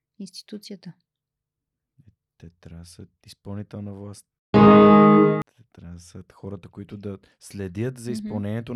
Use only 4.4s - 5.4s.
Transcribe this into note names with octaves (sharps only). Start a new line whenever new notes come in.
D#3 G#3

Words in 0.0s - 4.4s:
институцията. Те трябва да са изпълнителна власт.